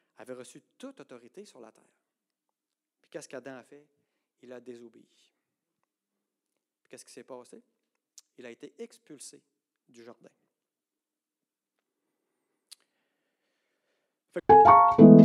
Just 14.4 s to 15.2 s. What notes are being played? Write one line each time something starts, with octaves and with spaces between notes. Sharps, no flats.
A4 G#5
F5 A5 A#5 C#6
E3 G#3 A3 B3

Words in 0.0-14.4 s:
avait reçu toute autorité sur la terre. Puis qu'est-ce qu'Adam a fait? Il a désobéi. Puis qu'est-ce qui s'est passé? Il a été expulsé du jardin. Fait